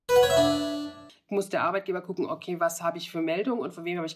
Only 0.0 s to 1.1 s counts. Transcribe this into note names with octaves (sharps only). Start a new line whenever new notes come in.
B4
F#5
C#5
E5
D4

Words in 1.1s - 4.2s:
muss der Arbeitgeber gucken, okay, was habe ich für Meldung und von wem habe ich